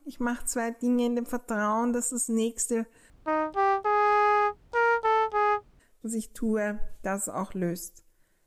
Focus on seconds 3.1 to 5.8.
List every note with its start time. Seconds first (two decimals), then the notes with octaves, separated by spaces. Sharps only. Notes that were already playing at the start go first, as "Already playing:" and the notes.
3.27 D#4
3.56 G4
3.86 G#4
4.74 A#4
5.04 A4
5.34 G#4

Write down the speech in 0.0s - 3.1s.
Ich mache zwei Dinge in dem Vertrauen, dass das nächste,